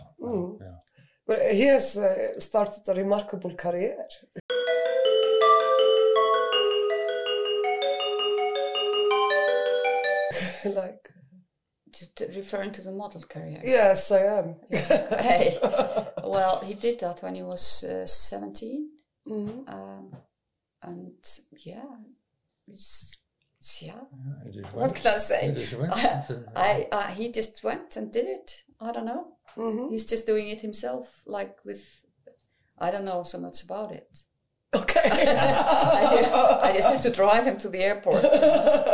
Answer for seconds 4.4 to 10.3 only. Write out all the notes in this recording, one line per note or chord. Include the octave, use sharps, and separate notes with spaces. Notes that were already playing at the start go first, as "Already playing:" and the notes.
B4
E5
C5
A4
A4
E5 D6
C5
A4
A4
E5 C#6
B4
G#4
G#4
E5
B4
G#4
G#4
F#5
C#5
G#4
G#4
F#5
C#5
G#4
G#4
G5 C6
D5
B4
B4
G5
D5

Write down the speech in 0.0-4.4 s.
Mm. Yeah. but he has uh, started a remarkable career.